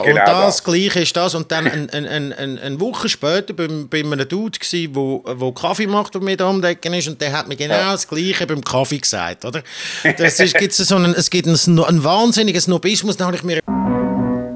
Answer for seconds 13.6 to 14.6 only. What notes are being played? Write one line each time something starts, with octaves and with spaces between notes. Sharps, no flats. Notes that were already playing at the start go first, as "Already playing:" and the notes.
C2
B2 B3
C2
B2 B3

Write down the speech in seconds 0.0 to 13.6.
Das genau und das, das Gleiche ist das. Und dann eine ein, ein, ein Woche später bei, bei einem Dude gsi, wo, wo Kaffee macht, der mir da umdecken ist, und der hat mir genau ja. das Gleiche beim Kaffee gesagt, oder? Das ist, gibt's so einen, es gibt einen, einen wahnsinnigen Snobismus, da habe ich mir